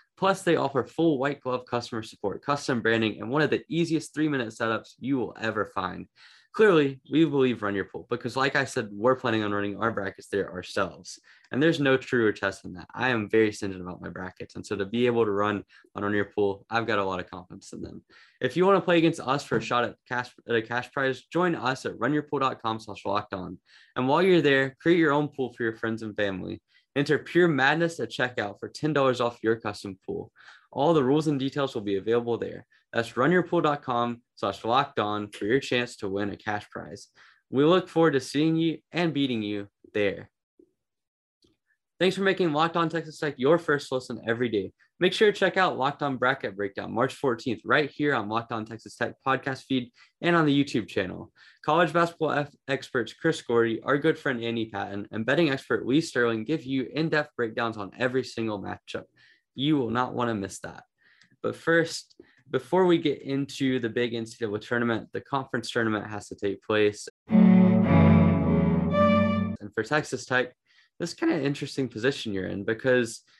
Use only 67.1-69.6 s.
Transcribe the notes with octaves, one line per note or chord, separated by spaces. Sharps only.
A2 F#3 A3
F#2 C#3 E3 A3
E2 C#3 F#3 A3
G2 F#3 A3 D5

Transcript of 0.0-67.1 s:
Plus, they offer full white glove customer support, custom branding, and one of the easiest three minute setups you will ever find. Clearly, we believe Run Your Pool because, like I said, we're planning on running our brackets there ourselves. And there's no truer test than that. I am very stringent about my brackets. And so to be able to run on Run Your Pool, I've got a lot of confidence in them. If you want to play against us for a shot at cash at a cash prize, join us at runyourpool.com slash locked on. And while you're there, create your own pool for your friends and family. Enter Pure Madness at checkout for $10 off your custom pool. All the rules and details will be available there. That's runyourpool.com slash locked on for your chance to win a cash prize. We look forward to seeing you and beating you there. Thanks for making Locked On Texas Tech your first listen every day. Make sure to check out Locked On Bracket Breakdown March 14th right here on Locked On Texas Tech podcast feed and on the YouTube channel. College basketball F- experts Chris Gordy, our good friend Andy Patton, and betting expert Lee Sterling give you in-depth breakdowns on every single matchup. You will not want to miss that. But first, before we get into the big NCAA tournament, the conference tournament has to take place.